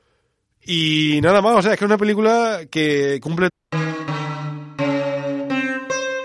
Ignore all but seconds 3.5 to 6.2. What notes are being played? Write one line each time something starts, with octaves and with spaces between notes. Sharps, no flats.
D#3
D3
C#3
C4
C5